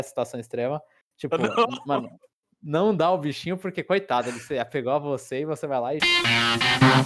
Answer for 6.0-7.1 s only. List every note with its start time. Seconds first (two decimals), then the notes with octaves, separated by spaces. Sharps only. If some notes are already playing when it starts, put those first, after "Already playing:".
6.03 F4
6.25 A#2
6.61 B2 C4
6.82 D2 C3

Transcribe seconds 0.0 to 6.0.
situação extrema. Tipo, não. mano, não dá o bichinho porque coitado, ele pegou a você e você vai lá e